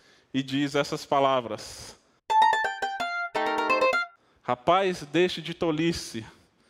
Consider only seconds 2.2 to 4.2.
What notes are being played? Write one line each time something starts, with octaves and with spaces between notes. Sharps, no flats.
A5
A#5
A5
G5
G5
F5
A3 D#4 G4
A#4
A#4
C5
C5
F5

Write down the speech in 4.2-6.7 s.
Rapaz, deixe de tolice,